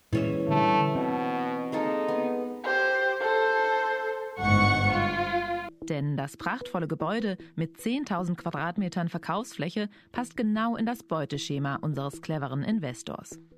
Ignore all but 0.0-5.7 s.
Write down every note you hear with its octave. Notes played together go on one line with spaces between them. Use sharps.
A#2 E3 G#3 C#4 E5
D3 G3 A3
B2 C4
G#3 A#3 D#4 A4
B3
G4 C5
A4 C5
G1 G#2 F#5 C#6 C#7
F4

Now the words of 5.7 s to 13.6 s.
Denn das prachtvolle Gebäude mit 10.000 Quadratmetern Verkaufsfläche passt genau in das Beuteschema unseres cleveren Investors.